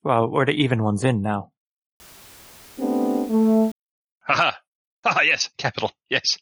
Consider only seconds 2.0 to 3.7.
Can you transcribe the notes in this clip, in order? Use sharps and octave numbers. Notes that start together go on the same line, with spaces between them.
A3 B3 C4 D4 G4
A3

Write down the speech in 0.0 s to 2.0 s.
Well, we're the even ones in now.